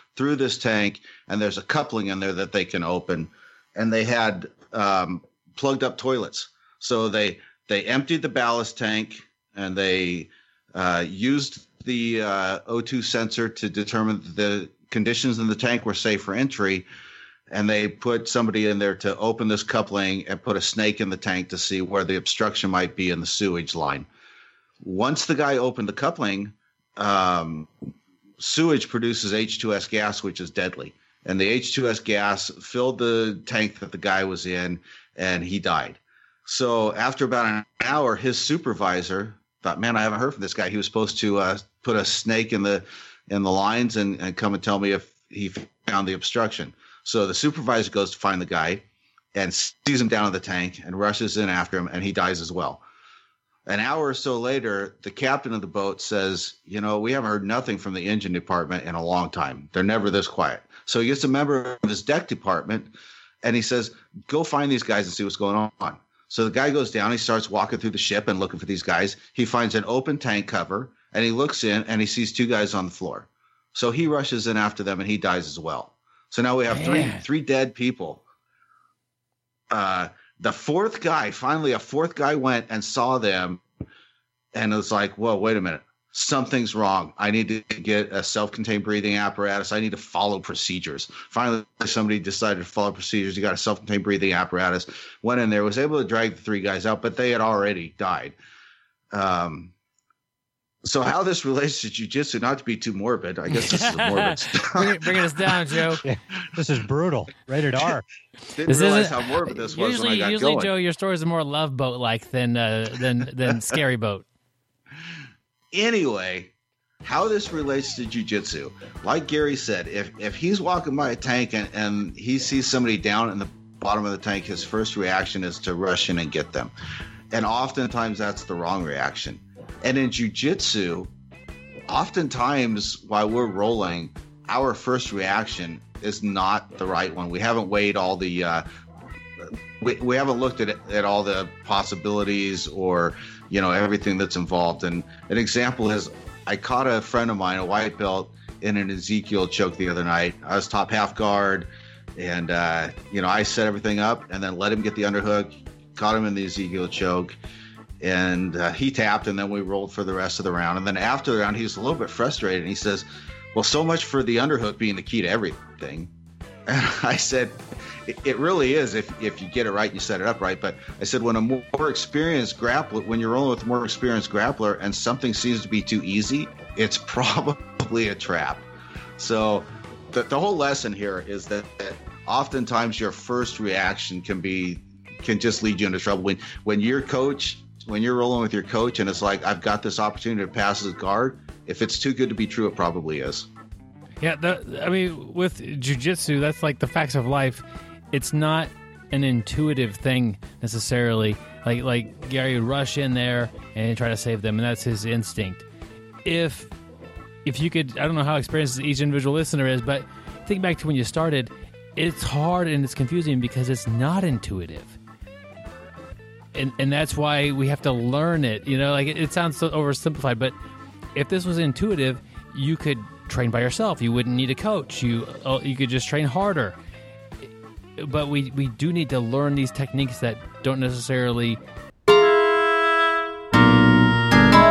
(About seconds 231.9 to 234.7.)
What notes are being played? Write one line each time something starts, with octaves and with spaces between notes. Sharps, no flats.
F4 G#4 A#5
E4
B1 A#2 A#4
G1 D4 G#4
G#3 E4 E5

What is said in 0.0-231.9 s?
through this tank, and there's a coupling in there that they can open. And they had um, plugged up toilets, so they they emptied the ballast tank and they uh, used the uh, O2 sensor to determine the conditions in the tank were safe for entry. And they put somebody in there to open this coupling and put a snake in the tank to see where the obstruction might be in the sewage line once the guy opened the coupling, um, sewage produces H2S gas, which is deadly. And the H2S gas filled the tank that the guy was in, and he died. So after about an hour, his supervisor thought, "Man, I haven't heard from this guy. He was supposed to uh, put a snake in the in the lines and, and come and tell me if he found the obstruction." So the supervisor goes to find the guy and sees him down in the tank and rushes in after him, and he dies as well. An hour or so later, the captain of the boat says, You know, we haven't heard nothing from the engine department in a long time. They're never this quiet. So he gets a member of his deck department and he says, Go find these guys and see what's going on. So the guy goes down, he starts walking through the ship and looking for these guys. He finds an open tank cover and he looks in and he sees two guys on the floor. So he rushes in after them and he dies as well. So now we have three Man. three dead people. Uh, the fourth guy, finally, a fourth guy went and saw them and was like, whoa, wait a minute. Something's wrong. I need to get a self contained breathing apparatus. I need to follow procedures. Finally, somebody decided to follow procedures. He got a self contained breathing apparatus, went in there, was able to drag the three guys out, but they had already died. Um, so, how this relates to jujitsu, not to be too morbid, I guess this is morbid. Bring it, bringing us down, Joe. This is brutal. Rated R. Didn't This realize isn't- how morbid this was usually, when I got usually, going. Joe, your stories are more love boat like than uh, than than scary boat. Anyway, how this relates to jujitsu, like Gary said, if if he's walking by a tank and, and he sees somebody down in the bottom of the tank, his first reaction is to rush in and get them. And oftentimes that's the wrong reaction. And in jujitsu, oftentimes while we're rolling, our first reaction is not the right one. We haven't weighed all the uh, we, we haven't looked at at all the possibilities or you know everything that's involved. And an example is I caught a friend of mine, a white belt, in an Ezekiel choke the other night. I was top half guard, and uh, you know I set everything up and then let him get the underhook, caught him in the Ezekiel choke. And uh, he tapped, and then we rolled for the rest of the round. And then after the round, he was a little bit frustrated. And he says, "Well, so much for the underhook being the key to everything." And I said, it, really is if, if you get it right, you set it up right. But I said, when a more experienced grappler, when you're rolling with a more experienced grappler and something seems to be too easy, it's probably a trap. So the, the whole lesson here is that, that oftentimes your first reaction can be can just lead you into trouble. When when your coach when you're rolling with your coach and it's like I've got this opportunity to pass his guard, if it's too good to be true, it probably is. Yeah, the, I mean, with jujitsu, that's like the facts of life. It's not an intuitive thing necessarily. Like like Gary would rush in there and try to save them, and that's his instinct. If if you could, I don't know how experienced each individual listener is, but think back to when you started. It's hard and it's confusing because it's not intuitive. And, and that's why we have to learn it. You know, like it, it sounds so oversimplified, but if this was intuitive, you could train by yourself. You wouldn't need a coach. You uh, you could just train harder. But we we do need to learn these techniques that don't necessarily